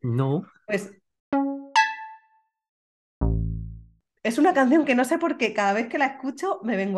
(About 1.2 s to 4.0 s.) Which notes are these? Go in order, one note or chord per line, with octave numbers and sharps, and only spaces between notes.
C#4
A5 G#6 B6
A1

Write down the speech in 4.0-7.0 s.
es una canción que no sé por qué cada vez que la escucho me vengo